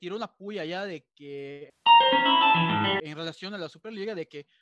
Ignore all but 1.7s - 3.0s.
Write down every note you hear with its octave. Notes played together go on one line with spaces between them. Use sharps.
A#5
C5
C#4
E4
A5
E3
G#2
G3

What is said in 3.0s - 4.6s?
en relación a la Superliga, de que